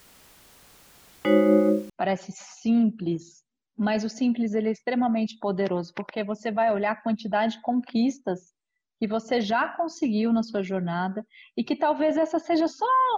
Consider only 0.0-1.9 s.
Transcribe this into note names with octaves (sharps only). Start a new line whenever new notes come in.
G#3 D#4 F#4 C5 C#5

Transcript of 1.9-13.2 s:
parece simples, mas o simples ele é extremamente poderoso, porque você vai olhar a quantidade de conquistas que você já conseguiu na sua jornada e que talvez essa seja só